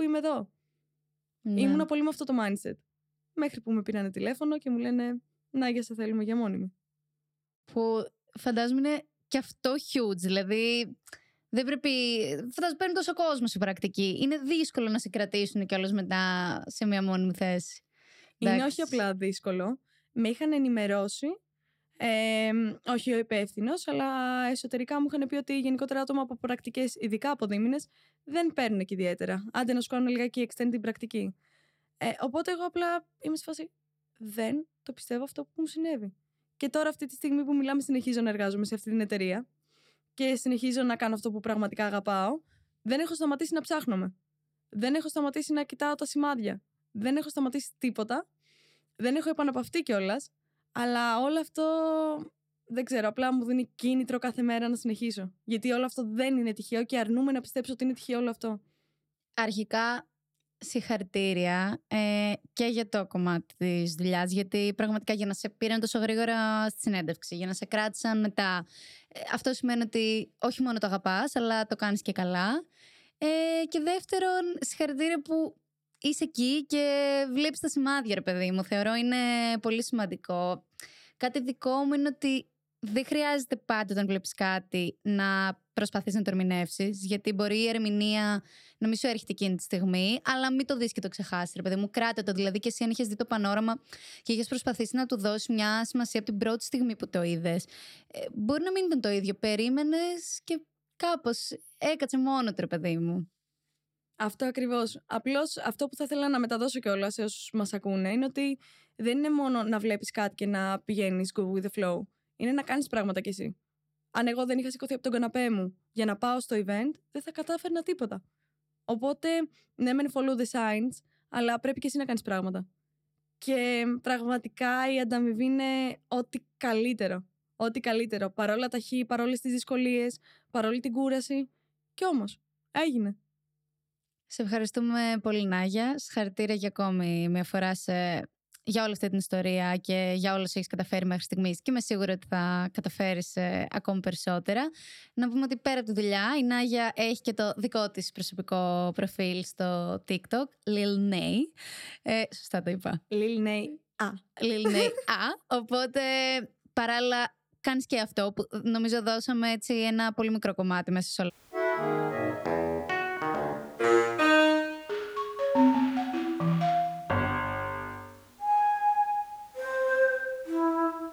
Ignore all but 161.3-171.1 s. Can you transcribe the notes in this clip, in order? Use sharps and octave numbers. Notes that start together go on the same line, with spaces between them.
E4 F#4 A4 E5 F#5
D#3 G#3 A#3 G#4
G#2 B2 A#3 C#5 D#5 E5
E2
F#4
D#3
D2
A#2
D#4
G#4
C#6
C#5
C4
B3
F#5
E4
E3
F5
G1
G#5
C5
E4